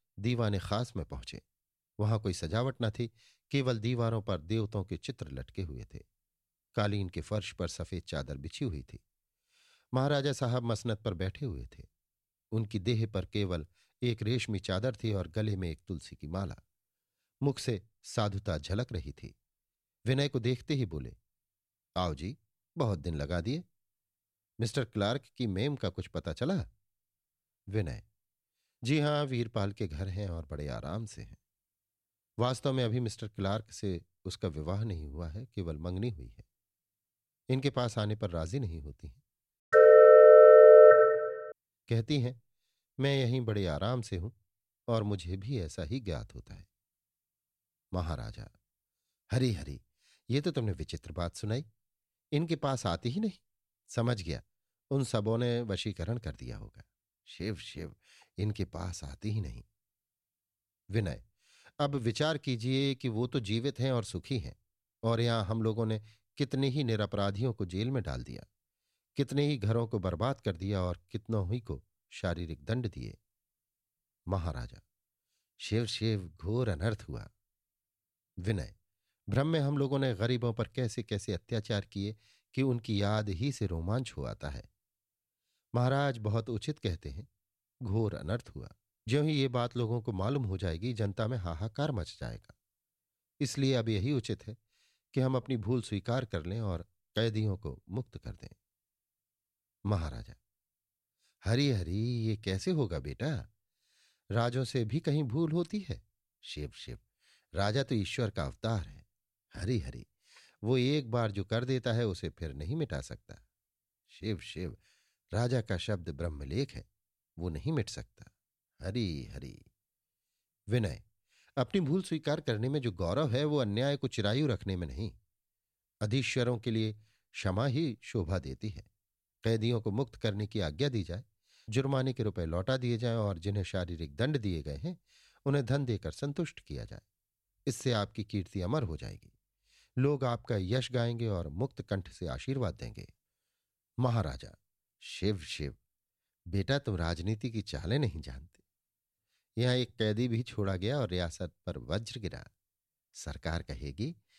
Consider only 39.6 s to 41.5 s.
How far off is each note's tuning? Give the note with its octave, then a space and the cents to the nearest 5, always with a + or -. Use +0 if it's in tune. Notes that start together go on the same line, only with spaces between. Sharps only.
A4 +10 C5 -45 D#5 -35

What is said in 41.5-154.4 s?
कहती हैं, मैं यहीं बड़े आराम से हूँ और मुझे भी ऐसा ही ज्ञात होता है। महाराजा, हरी हरी, ये तो तुमने विचित्र बात सुनाई। इनके पास आती ही नहीं। समझ गया, उन सबों ने वशीकरण कर दिया होगा। शिव शिव, इनके पास आती ही नहीं। विनय, अब विचार कीजिए कि वो तो जीवित हैं और सुखी हैं, और यहाँ हम लोगों ने कितने ही निरपराधियों को जेल में डाल दिया, कितने ही घरों को बर्बाद कर दिया और कितनों ही को शारीरिक दंड दिए। महाराजा शिव शिव घोर अनर्थ हुआ। विनय, भ्रम में हम लोगों ने गरीबों पर कैसे कैसे अत्याचार किए कि उनकी याद ही से रोमांच हो आता है। महाराज बहुत उचित कहते हैं, घोर अनर्थ हुआ। ज्यों ही ये बात लोगों को मालूम हो जाएगी, जनता में हाहाकार मच जाएगा। इसलिए अब यही उचित है कि हम अपनी भूल स्वीकार कर लें और कैदियों को मुक्त कर दें। महाराजा, हरी हरी, ये कैसे होगा बेटा? राजों से भी कहीं भूल होती है? शिव शिव, राजा तो ईश्वर का अवतार है। हरी हरी, वो एक बार जो कर देता है, उसे फिर नहीं मिटा सकता। शिव शिव, राजा का शब्द ब्रह्मलेख है, वो नहीं मिट सकता। हरी हरी। विनय, अपनी भूल स्वीकार करने में जो गौरव है, वो अन्याय को चिरायु रखने में नहीं। अधीश्वरों के लिए क्षमा ही शोभा देती है। कैदियों को मुक्त करने की आज्ञा दी जाए, जुर्माने के रुपए लौटा दिए जाएँ और जिन्हें शारीरिक दंड दिए गए हैं, उन्हें धन देकर संतुष्ट किया जाए। इससे आपकी कीर्ति अमर हो जाएगी। लोग आपका यश गाएँगे और मुक्त कंठ से आशीर्वाद देंगे। महाराजा, शिव शिव। बेटा, तुम राजनीति की चालें नहीं जानते। यहाँ एक कैदी भी छोड़ा गया और रियासत पर वज्र गिरा। सरकार कहेगी,